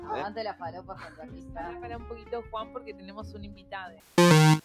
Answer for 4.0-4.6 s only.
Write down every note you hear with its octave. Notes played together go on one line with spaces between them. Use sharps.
F3
D#3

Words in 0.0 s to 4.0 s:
¿eh? Aguante la falopa fantástica. Para un poquito, Juan, porque tenemos un invitado.